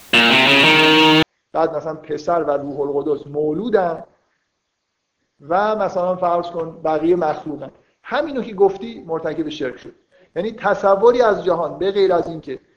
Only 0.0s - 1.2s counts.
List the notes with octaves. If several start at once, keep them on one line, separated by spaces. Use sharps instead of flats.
A#2
C3
C#3
D#3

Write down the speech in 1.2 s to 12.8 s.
بعد مثلا پسر و روح القدس مولودن و مثلا فرض کن بقیه مخلوقن. همینو که گفتی مرتکب شرک شد. یعنی تصوری از جهان به غیر از اینکه